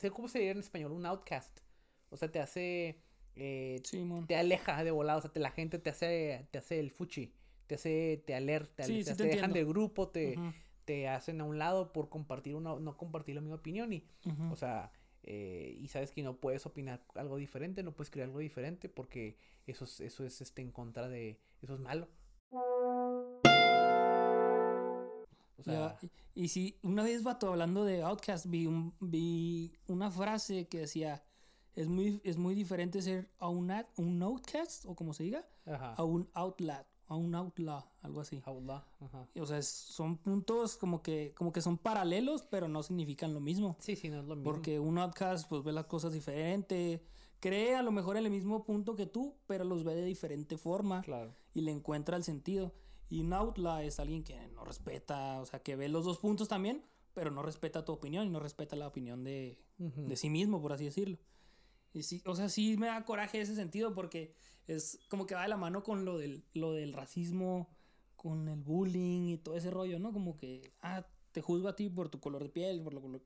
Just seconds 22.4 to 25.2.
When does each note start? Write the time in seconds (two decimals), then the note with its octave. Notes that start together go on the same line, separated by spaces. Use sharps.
22.53 B3
23.45 F#3 B3 A4 F5